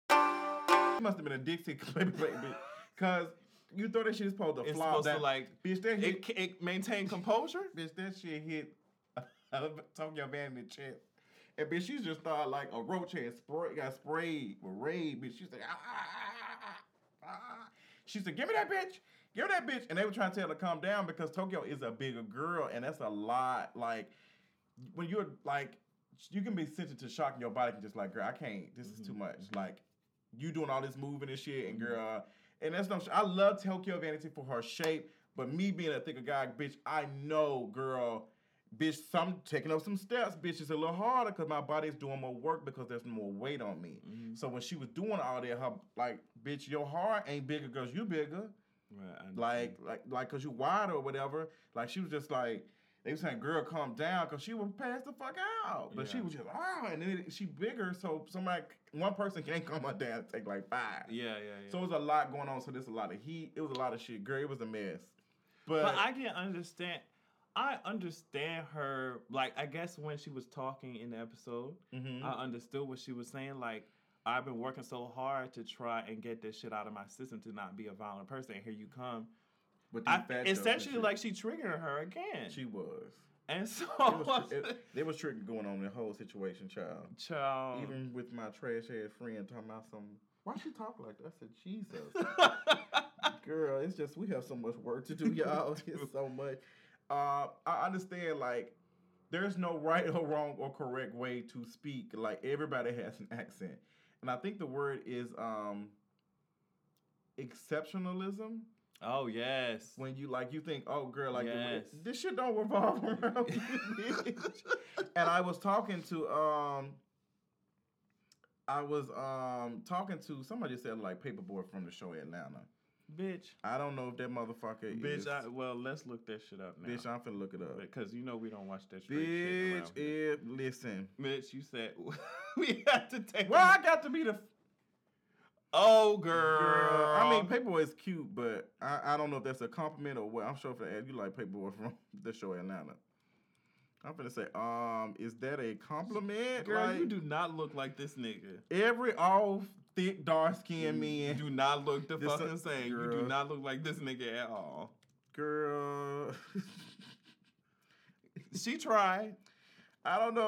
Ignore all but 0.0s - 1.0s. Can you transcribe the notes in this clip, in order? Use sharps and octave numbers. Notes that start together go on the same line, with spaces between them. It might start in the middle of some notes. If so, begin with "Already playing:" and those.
G3 D4 F4
G3 D4 F4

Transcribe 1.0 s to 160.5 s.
must have been a Dixie paper plate, bitch. Cause you throw that shit it's supposed to It's flop supposed to like bitch, that hit, it, it maintain composure. bitch, that shit hit Tokyo Van in the chest. And bitch, she just thought like a roach had spray, got sprayed with raid, bitch. She's like, ah, ah, ah, ah, ah. She said, give me that bitch. Give me that bitch. And they were trying to tell her to calm down because Tokyo is a bigger girl. And that's a lot. Like, when you're like, you can be sensitive to shock and your body can just like, girl, I can't. This is too much. Like, you doing all this moving and shit, and girl, and that's no. sh- I love Tokyo Vanity for her shape, but me being a thicker guy, bitch, I know, girl, bitch, some taking up some steps, bitch, it's a little harder because my body's doing more work because there's more weight on me. Mm-hmm. So when she was doing all that, her like, bitch, your heart ain't bigger because you bigger. Right, Like, like, like, cause you wider or whatever. Like, she was just like, they were saying, "Girl, calm down," cause she was passed the fuck out. But she was just, ah, and then it- she bigger, so somebody, one person can't come her down take like five. yeah, yeah, yeah. So it was a lot going on. So there's a lot of heat. It was a lot of shit. Girl, it was a mess. But, But I can understand. I understand her. Like, I guess when she was talking in the episode, Mhm. I understood what she was saying. Like, I've been working so hard to try and get this shit out of my system to not be a violent person. And here you come. But I, essentially, like, she triggering her again. she was. and so, It was, it, there was tricking going on in the whole situation, child. child. Even with my trash head friend talking about some. Why she talk like that? I said, Jesus. Girl, it's just we have so much work to do, y'all. It's so much. Uh, I understand, like, there's no right or wrong or correct way to speak. Like everybody has an accent, and I think the word is um exceptionalism. Oh yes. When you like, you think, oh, girl, like Yes. this shit don't revolve around bitch. and I was talking to um. I was um talking to somebody said like paperboy from the show Atlanta. bitch. I don't know if that motherfucker Bitch. is. I, well, let's look that shit up now. bitch, I'm finna look it up. because you know we don't watch that straight shit Bitch, if listen. Bitch, you said we had to take. Well, I got to be the oh, girl. girl. I mean, Paperboy is cute, but I, I don't know if that's a compliment or what. I'm sure if you like Paperboy from the show Atlanta. I'm gonna say, um, is that a compliment? girl, like, you do not look like this nigga. every all thick, dark skinned man. do not look the This a- fucking same. You do not look like this nigga at all. Girl. She tried. I don't know